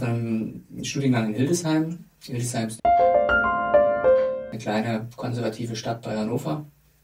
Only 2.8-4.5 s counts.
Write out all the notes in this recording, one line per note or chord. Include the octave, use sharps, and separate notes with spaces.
F5
C5
D5
F6
C6
D5
C5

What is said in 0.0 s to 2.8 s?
von einem Studiengang in Hildesheim, Hildesheim ist